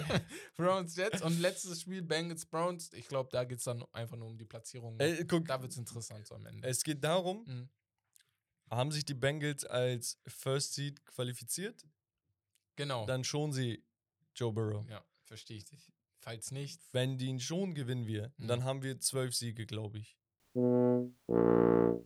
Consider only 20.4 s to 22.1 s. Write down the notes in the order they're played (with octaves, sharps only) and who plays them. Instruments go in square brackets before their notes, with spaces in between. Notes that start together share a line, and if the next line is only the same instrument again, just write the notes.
[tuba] B2
A#1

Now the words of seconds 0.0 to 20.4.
Browns, Jets. Und letztes Spiel, Bengals, Browns. Ich glaube, da geht es dann einfach nur um die Platzierung. äh, guck, da wird es interessant so am Ende. es geht darum, Mhm. haben sich die Bengals als First Seed qualifiziert, Genau. dann schon sie Joe Burrow. ja, verstehe ich dich. Falls nicht, Wenn die ihn schon gewinnen wir, Mhm. dann haben wir zwölf Siege, glaube ich.